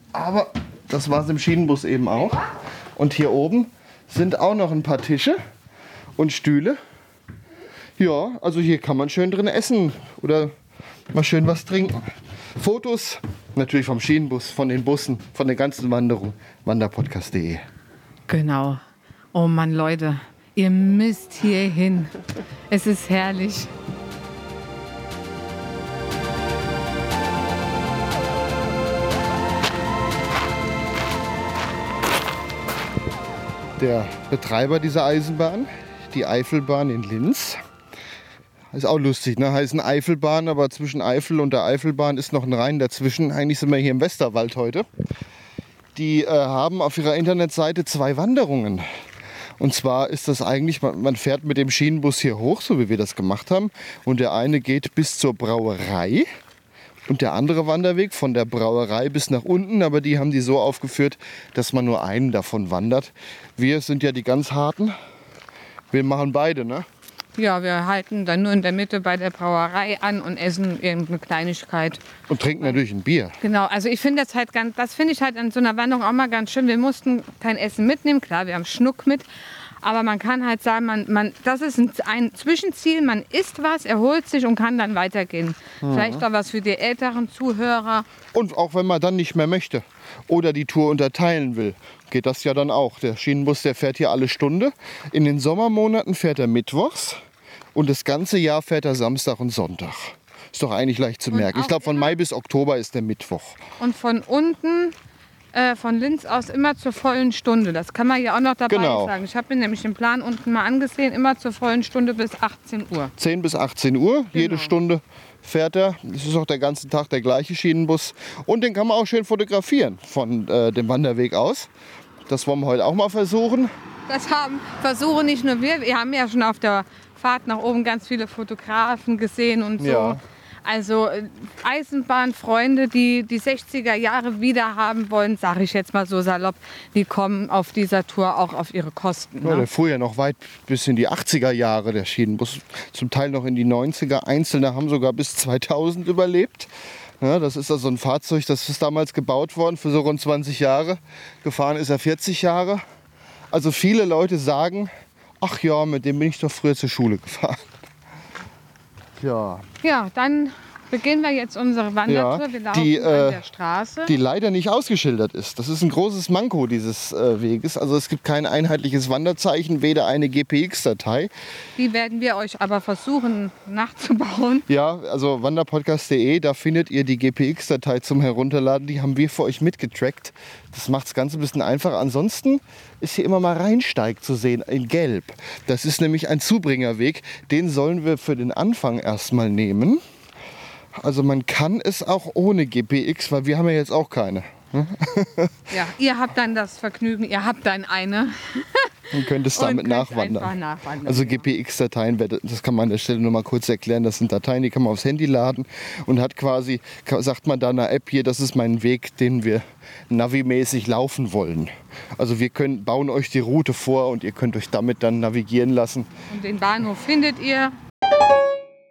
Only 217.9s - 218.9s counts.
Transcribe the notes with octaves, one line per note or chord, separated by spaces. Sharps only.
G5
D5
G#5
C#5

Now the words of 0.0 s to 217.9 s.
aber das war es im Schienenbus eben auch. Und hier oben sind auch noch ein paar Tische und Stühle. Ja, also hier kann man schön drin essen oder mal schön was trinken. Fotos natürlich vom Schienenbus, von den Bussen, von der ganzen Wanderung. Wanderpodcast.de. Genau. Oh Mann, Leute, ihr müsst hier hin. Es ist herrlich. der Betreiber dieser Eisenbahn, die Eifelbahn in Linz. Ist auch lustig, ne? Heißen Eifelbahn, aber zwischen Eifel und der Eifelbahn ist noch ein Rhein dazwischen. Eigentlich sind wir hier im Westerwald heute. Die äh, haben auf ihrer Internetseite zwei Wanderungen. Und zwar ist das eigentlich, man, fährt mit dem Schienenbus hier hoch, so wie wir das gemacht haben. Und der eine geht bis zur Brauerei. Und der andere Wanderweg von der Brauerei bis nach unten, aber die haben die so aufgeführt, dass man nur einen davon wandert. Wir sind ja die ganz harten. Wir machen beide, ne? Ja, wir halten dann nur in der Mitte bei der Brauerei an und essen irgendeine Kleinigkeit. Und trinken natürlich ein Bier. Genau, also ich finde das halt ganz, das finde ich halt an so einer Wanderung auch mal ganz schön. Wir mussten kein Essen mitnehmen, klar, wir haben Schnuck mit, aber man kann halt sagen, man, man, das ist ein, ein Zwischenziel, man isst was, erholt sich und kann dann weitergehen. Vielleicht auch was für die älteren Zuhörer. Und auch wenn man dann nicht mehr möchte oder die Tour unterteilen will, geht das ja dann auch. Der Schienenbus, der fährt hier alle Stunde. In den Sommermonaten fährt er mittwochs und das ganze Jahr fährt er Samstag und Sonntag. Ist doch eigentlich leicht zu merken. Ich glaube, von Mai bis Oktober ist der Mittwoch. Und von unten, äh, von Linz aus immer zur vollen Stunde. Das kann man ja auch noch dabei Genau. sagen. Ich habe mir nämlich den Plan unten mal angesehen, immer zur vollen Stunde bis 18 Uhr. 10 bis 18 Uhr, jede Genau. Stunde fährt er. Das ist auch der ganze Tag der gleiche Schienenbus. Und den kann man auch schön fotografieren von äh, dem Wanderweg aus. Das wollen wir heute auch mal versuchen. Das haben versuchen nicht nur wir, wir haben ja schon auf der Fahrt nach oben ganz viele Fotografen gesehen und so. Ja. Also äh, Eisenbahnfreunde, die die 60er Jahre wieder haben wollen, sage ich jetzt mal so salopp, die kommen auf dieser Tour auch auf ihre Kosten. Ja, Ne? der fuhr ja noch weit bis in die 80er Jahre, der Schienenbus. Zum Teil noch in die 90er. Einzelne haben sogar bis 2000 überlebt. Ja, das ist also ein Fahrzeug, das ist damals gebaut worden für so rund 20 Jahre. Gefahren ist er 40 Jahre. Also viele Leute sagen, ach ja, mit dem bin ich doch früher zur Schule gefahren. Ja, Ja, dann beginnen wir jetzt unsere Wandertour. Ja, wir laufen die, an äh, der Straße. die leider nicht ausgeschildert ist. Das ist ein großes Manko dieses äh, Weges. Also es gibt kein einheitliches Wanderzeichen, weder eine GPX-Datei. Die werden wir euch aber versuchen nachzubauen. Ja, also wanderpodcast.de, da findet ihr die GPX-Datei zum Herunterladen. Die haben wir für euch mitgetrackt. Das macht das Ganze ein bisschen einfacher. Ansonsten ist hier immer mal Rheinsteig zu sehen in Gelb. Das ist nämlich ein Zubringerweg. Den sollen wir für den Anfang erstmal nehmen. Also man kann es auch ohne GPX, weil wir haben ja jetzt auch keine. Ja, ihr habt dann das Vergnügen, ihr habt dann eine. und könntest Und damit könnt einfach nachwandern. nachwandern, Also. GPX-Dateien, das kann man an der Stelle nur mal kurz erklären. Das sind Dateien, die kann man aufs Handy laden und hat quasi, sagt man da einer App hier, das ist mein Weg, den wir navimäßig laufen wollen. Also wir können, bauen euch die Route vor und ihr könnt euch damit dann navigieren lassen. Und den Bahnhof findet ihr.